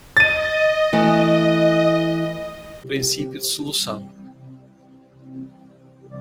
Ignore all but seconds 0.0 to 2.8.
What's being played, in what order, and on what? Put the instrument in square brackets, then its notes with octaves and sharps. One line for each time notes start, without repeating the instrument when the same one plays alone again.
[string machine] D#5 [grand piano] A6 D#7
[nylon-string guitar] E3 A3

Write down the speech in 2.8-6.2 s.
princípio de solução.